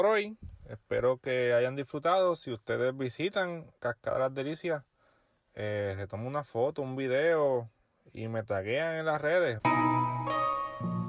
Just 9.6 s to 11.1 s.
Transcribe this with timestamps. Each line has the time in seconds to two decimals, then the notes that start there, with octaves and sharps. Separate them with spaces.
9.65 B2 D#4 E4 G#5 B5
10.27 C#5 D#5 C#6
10.80 A#2 F3